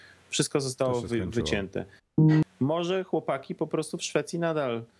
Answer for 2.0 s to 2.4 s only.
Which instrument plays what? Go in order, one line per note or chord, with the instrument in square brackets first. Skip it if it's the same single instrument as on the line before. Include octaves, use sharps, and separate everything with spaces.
[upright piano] D#3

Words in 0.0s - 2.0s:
Wszystko zostało wy, wycięte.